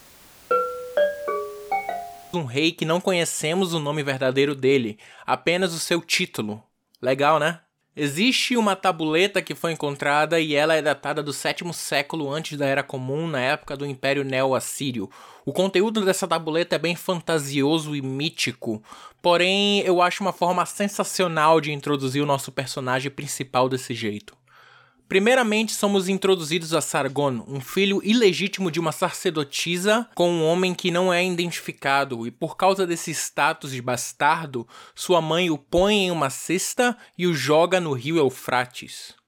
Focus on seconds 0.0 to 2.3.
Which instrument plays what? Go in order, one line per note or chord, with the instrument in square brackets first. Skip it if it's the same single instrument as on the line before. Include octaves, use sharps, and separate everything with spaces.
[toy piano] B4
D5
G#4
G5
F5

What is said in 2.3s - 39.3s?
um rei que não conhecemos o nome verdadeiro dele, apenas o seu título. Legal, né? Existe uma tabuleta que foi encontrada e ela é datada do sétimo século antes da Era Comum, na época do Império Neo-Assírio. O conteúdo dessa tabuleta é bem fantasioso e mítico, porém eu acho uma forma sensacional de introduzir o nosso personagem principal desse jeito. Primeiramente, somos introduzidos a Sargon, um filho ilegítimo de uma sacerdotisa com um homem que não é identificado, e por causa desse status de bastardo, sua mãe o põe em uma cesta e o joga no rio Eufrates.